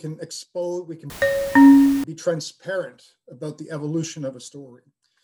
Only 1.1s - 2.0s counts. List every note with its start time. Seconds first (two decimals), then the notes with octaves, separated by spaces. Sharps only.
1.22 C#5
1.55 C#4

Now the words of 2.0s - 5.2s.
be transparent about the evolution of a story,